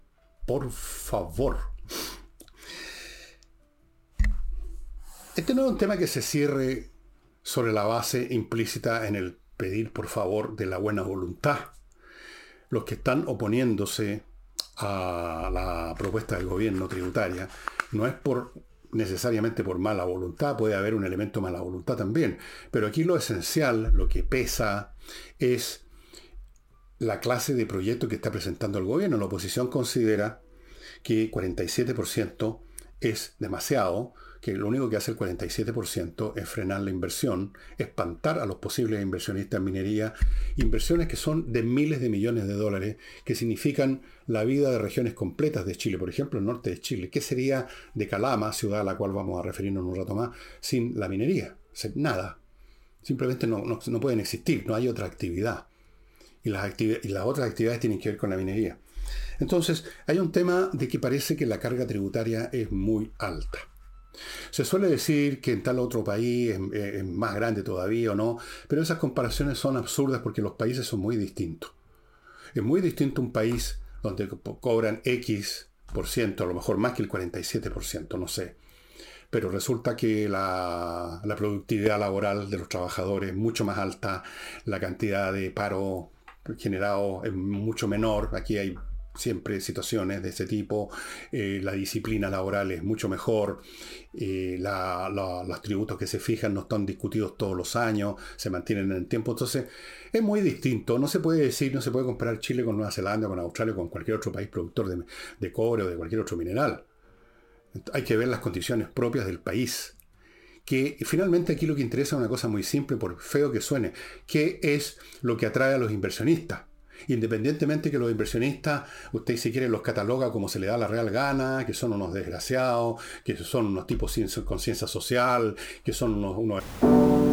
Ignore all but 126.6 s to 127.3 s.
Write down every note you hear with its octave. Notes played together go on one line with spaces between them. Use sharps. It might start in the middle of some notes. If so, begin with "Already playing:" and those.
E2 D3 F#3 B3 D4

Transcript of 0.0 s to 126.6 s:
Por favor. Este no es un tema que se cierre sobre la base implícita en el pedir por favor de la buena voluntad. Los que están oponiéndose a la propuesta del gobierno tributaria no es por necesariamente por mala voluntad, puede haber un elemento de mala voluntad también, pero aquí lo esencial, lo que pesa, es la clase de proyecto que está presentando el gobierno. La oposición considera que 47% es demasiado, que lo único que hace el 47% es frenar la inversión, espantar a los posibles inversionistas en minería, inversiones que son de miles de millones de dólares, que significan la vida de regiones completas de Chile, por ejemplo el norte de Chile. ¿Qué sería de Calama, ciudad a la cual vamos a referirnos un rato más, sin la minería? Nada. Simplemente no, no, pueden existir, no hay otra actividad. Y las, y las otras actividades tienen que ver con la minería. Entonces, hay un tema de que parece que la carga tributaria es muy alta. Se suele decir que en tal otro país es, más grande todavía o no, pero esas comparaciones son absurdas porque los países son muy distintos. Es muy distinto un país donde cobran X por ciento, a lo mejor más que el 47%, no sé. Pero resulta que la, la productividad laboral de los trabajadores es mucho más alta, la cantidad de paro generado es mucho menor. Aquí hay siempre situaciones de ese tipo, eh, la disciplina laboral es mucho mejor, eh, los tributos que se fijan no están discutidos todos los años, se mantienen en el tiempo, entonces es muy distinto, no se puede decir, no se puede comparar Chile con Nueva Zelanda, con Australia, con cualquier otro país productor de, de cobre o de cualquier otro mineral. Hay que ver las condiciones propias del país. Que finalmente aquí lo que interesa es una cosa muy simple, por feo que suene, que es lo que atrae a los inversionistas Independientemente que los inversionistas, usted si quiere los cataloga como se le da la real gana, que son unos desgraciados, que son unos tipos sin conciencia social, que son unos,